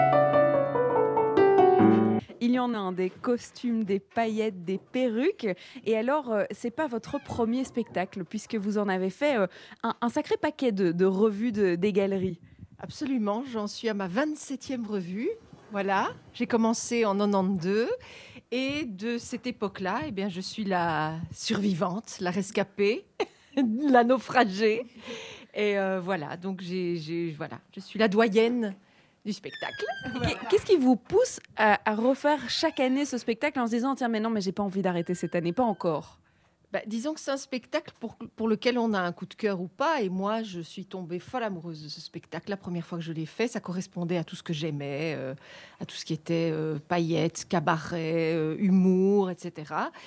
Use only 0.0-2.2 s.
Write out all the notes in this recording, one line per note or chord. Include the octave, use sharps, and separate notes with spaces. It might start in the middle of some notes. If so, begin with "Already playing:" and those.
Already playing: C#3 E5 F#5
D5
D5
C#5
B4
B4
A4
A4
G4
F#4
A2 G3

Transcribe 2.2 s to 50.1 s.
il y en a un, des costumes, des paillettes, des perruques. Et alors, euh, c'est pas votre premier spectacle, puisque vous en avez fait euh, un, sacré paquet de, revues des galeries. Absolument, j'en suis à ma 27e revue. Voilà, j'ai commencé en 92 et de cette époque-là, eh bien, je suis la survivante, la rescapée, la naufragée. Et euh, voilà, donc j'ai, voilà, je suis la doyenne du spectacle. Qu'est-ce qui vous pousse à, à, refaire chaque année ce spectacle en se disant tiens mais non mais j'ai pas envie d'arrêter cette année, pas encore? Bah, disons que c'est un spectacle pour, lequel on a un coup de cœur ou pas. Et moi, je suis tombée folle amoureuse de ce spectacle. La première fois que je l'ai fait, ça correspondait à tout ce que j'aimais, euh, à tout ce qui était euh, paillettes, cabaret, euh, humour, etc.